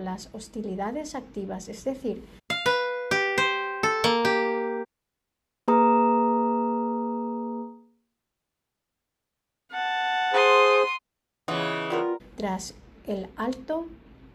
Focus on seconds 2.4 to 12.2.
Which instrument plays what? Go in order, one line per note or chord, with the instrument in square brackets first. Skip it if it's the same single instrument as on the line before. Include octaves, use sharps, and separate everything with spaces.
[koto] F5
B4
G4
C5
A4
A#3
G4
[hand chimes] A#3 G#4 B4 A#5 D#6
[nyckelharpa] F#5 A5
[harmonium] G#4 C5 [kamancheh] C6 D#6
[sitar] C#3 E3 [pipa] B3 F4 D#5
[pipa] G3 B3 A#4 [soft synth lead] F4